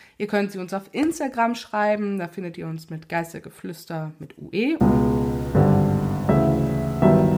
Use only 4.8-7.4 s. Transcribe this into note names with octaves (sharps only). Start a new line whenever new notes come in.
C#2 B2 G#3
G#1 G2 D3 G3
D2 C#3 E3 E5
G1 G2 D#3 F#3 E5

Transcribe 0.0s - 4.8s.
Ihr könnt sie uns auf Instagram schreiben, da findet ihr uns mit Geistergeflüster mit UE,